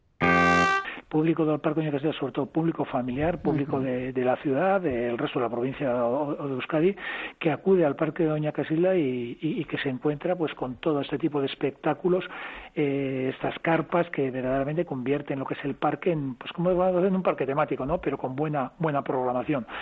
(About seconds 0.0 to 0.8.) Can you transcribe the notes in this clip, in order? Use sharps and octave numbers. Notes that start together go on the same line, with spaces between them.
F2 G4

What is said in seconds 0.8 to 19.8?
El público del Parque Doña Casilda, sobre todo público familiar, público de, de la ciudad, del resto de la provincia de Euskadi, que acude al Parque de Doña Casilda y, y- y que se encuentra pues con todo este tipo de espectáculos, eh, estas carpas que verdaderamente convierten lo que es el parque en, pues como en un parque temático, ¿no? Pero con buena buena programación.